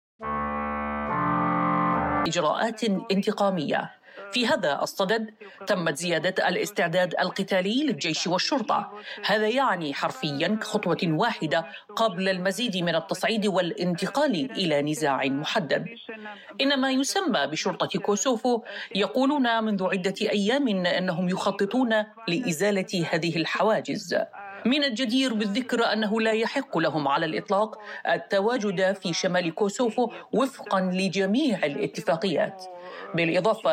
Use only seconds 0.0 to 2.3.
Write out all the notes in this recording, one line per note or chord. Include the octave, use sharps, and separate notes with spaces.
D2 D3 A3
C3 F3 A3 D4
D#2 D3 G3 D4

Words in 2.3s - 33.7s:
إجراءات انتقامية في هذا الصدد تمت زيادة الاستعداد القتالي للجيش والشرطة. هذا يعني حرفيا خطوة واحدة قبل المزيد من التصعيد والانتقال إلى نزاع محدد. إن ما يسمى بشرطة كوسوفو يقولون منذ عدة أيام أنهم يخططون لإزالة هذه الحواجز. من الجدير بالذكر أنه لا يحق لهم على الإطلاق التواجد في شمال كوسوفو وفقا لجميع الاتفاقيات. بالإضافة